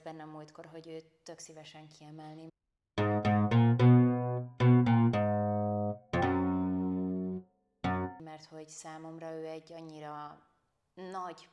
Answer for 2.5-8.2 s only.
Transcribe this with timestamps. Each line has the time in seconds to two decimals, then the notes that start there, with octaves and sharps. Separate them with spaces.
2.98 G#2
3.25 G#2
3.51 A#2
3.79 B2
4.60 B2
4.86 A#2
5.13 G#2
6.13 F2
6.22 F#2
7.84 F#2